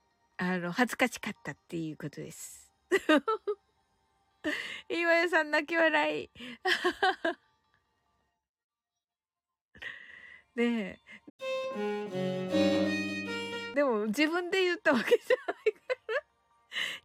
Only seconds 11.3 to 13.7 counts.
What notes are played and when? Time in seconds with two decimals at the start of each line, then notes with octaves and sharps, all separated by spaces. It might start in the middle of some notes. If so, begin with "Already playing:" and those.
11.41 C5
11.75 G#3
12.10 C#3 F#3
12.49 G2 D#4 C#5
12.86 D#5
13.27 A#4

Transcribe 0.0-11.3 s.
あの、恥ずかしかったっていうことです。岩屋さん泣き笑い。ねえ。